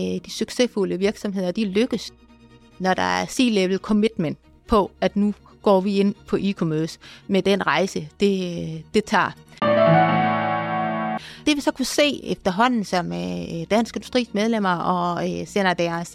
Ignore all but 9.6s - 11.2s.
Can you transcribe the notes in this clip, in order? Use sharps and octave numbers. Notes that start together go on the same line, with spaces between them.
A2 D5
E5
E3
F#5
A2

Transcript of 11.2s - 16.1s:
Det vi så kunne se efterhånden, som øh, Dansk Industris medlemmer og øh, sender deres